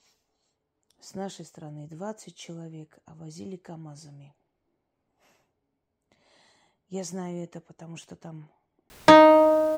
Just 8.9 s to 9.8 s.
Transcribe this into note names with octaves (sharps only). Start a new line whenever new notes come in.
D#4